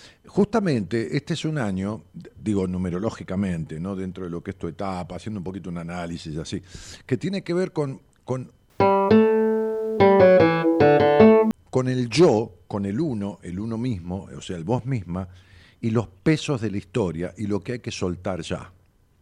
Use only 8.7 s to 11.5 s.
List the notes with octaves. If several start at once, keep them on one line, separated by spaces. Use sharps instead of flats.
G3
A3
G3
F#3
E3
D3
D3
A3